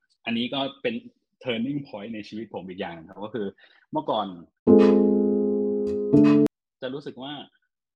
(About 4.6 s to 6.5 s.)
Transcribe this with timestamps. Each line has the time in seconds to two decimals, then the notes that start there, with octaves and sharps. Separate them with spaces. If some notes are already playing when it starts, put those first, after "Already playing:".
4.67 G#3 C4 F4 A4
6.13 D3 A3 D4